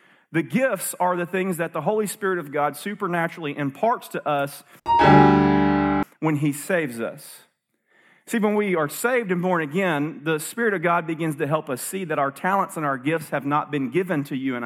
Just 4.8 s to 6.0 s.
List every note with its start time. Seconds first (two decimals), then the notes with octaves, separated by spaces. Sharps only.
4.86 A#5
4.99 D2 D3 G3 G#5